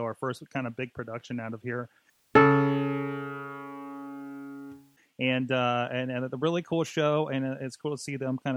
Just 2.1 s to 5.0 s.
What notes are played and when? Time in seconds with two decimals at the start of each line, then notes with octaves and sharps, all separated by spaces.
2.35 C#3 A4